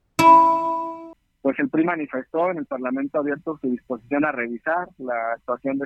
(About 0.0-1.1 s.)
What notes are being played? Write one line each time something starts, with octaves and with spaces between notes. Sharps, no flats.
E4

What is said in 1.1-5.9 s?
pues el PRI manifestó en el Parlamento abierto su disposición a revisar la actuación de